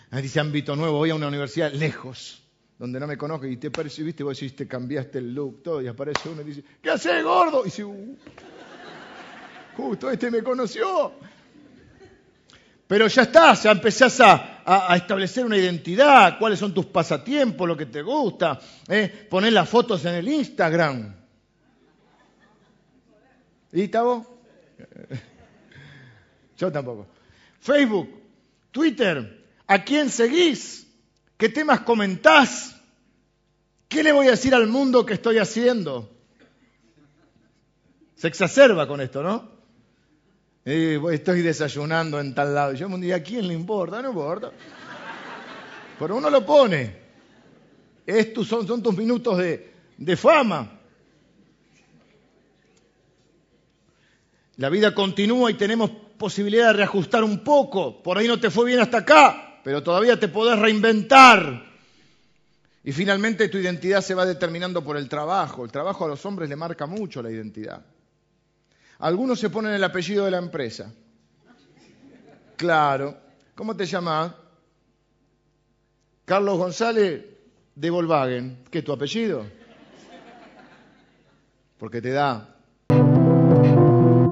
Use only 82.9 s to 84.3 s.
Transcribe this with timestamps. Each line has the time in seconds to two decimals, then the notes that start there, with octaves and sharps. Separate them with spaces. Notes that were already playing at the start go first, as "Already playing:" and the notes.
Already playing: B2 D3 B3
83.03 B3
83.15 C3 E3
83.27 B3
83.51 B2 D3 B3
83.76 F4
83.88 B2
84.00 E3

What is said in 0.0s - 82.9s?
dice ámbito nuevo, voy a una universidad lejos, donde no me conozco y te percibiste, vos decís, te cambiaste el look, todo, y aparece uno y dice, ¿qué haces, gordo? Y dice, uh, justo este me conoció. Pero ya estás, ya empezás a, establecer una identidad, cuáles son tus pasatiempos, lo que te gusta, eh, poner las fotos en el Instagram. ¿Y? Yo tampoco. Facebook, Twitter, ¿a quién seguís? ¿Qué temas comentás? ¿Qué le voy a decir al mundo que estoy haciendo? Se exacerba con esto, ¿no? estoy desayunando en tal lado. Yo me diría, ¿a quién le importa? No importa. Pero uno lo pone. Estos son, tus minutos de fama. La vida continúa y tenemos posibilidad de reajustar un poco. Por ahí no te fue bien hasta acá, pero todavía te podés reinventar. Y finalmente tu identidad se va determinando por el trabajo. El trabajo a los hombres le marca mucho la identidad. Algunos se ponen el apellido de la empresa. Claro. ¿Cómo te llamas? Carlos González de Volkswagen. ¿Qué es tu apellido? Porque te da